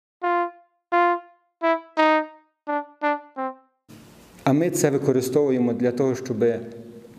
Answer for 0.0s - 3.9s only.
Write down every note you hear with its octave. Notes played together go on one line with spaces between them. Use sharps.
F4
F4
E4
D#4
D4
D4
C4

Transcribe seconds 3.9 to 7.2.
а ми це використовуємо для того, щоб